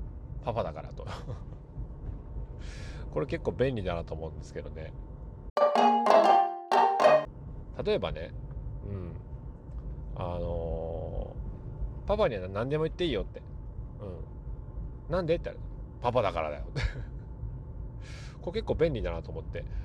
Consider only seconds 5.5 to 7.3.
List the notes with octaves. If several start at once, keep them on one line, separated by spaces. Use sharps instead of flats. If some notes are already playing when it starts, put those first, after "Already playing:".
D5
A#3 G#4
G#3 D#4 E4
F4 G4
G4 A4 A#4
D3 F4 D#5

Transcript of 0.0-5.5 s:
パパだからとこれ結構便利だなと思うんですけどね。